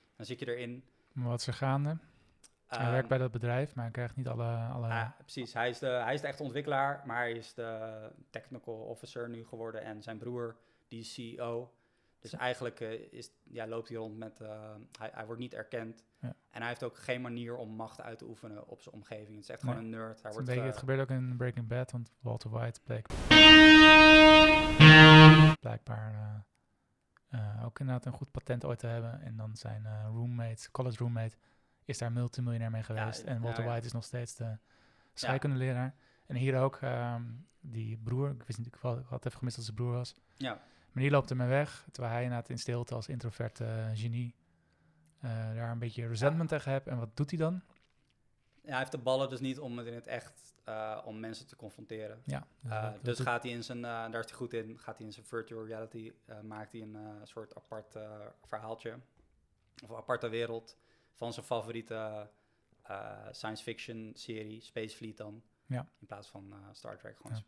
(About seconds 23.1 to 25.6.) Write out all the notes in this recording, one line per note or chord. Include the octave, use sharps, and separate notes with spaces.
D#4
D#3